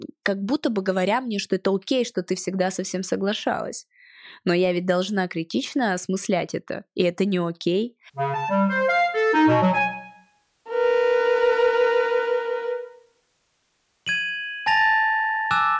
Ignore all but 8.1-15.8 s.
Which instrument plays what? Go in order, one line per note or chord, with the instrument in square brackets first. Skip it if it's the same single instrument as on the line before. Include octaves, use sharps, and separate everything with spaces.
[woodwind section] C#3
A5
G3
C5
F5
A4
D#4
B2
F#3
G#5
[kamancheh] A#4 B4
[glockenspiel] G#6 D#7 F#7
G#5 A5 A6 A#6 F7
G#5 D6 E6 F#6 E7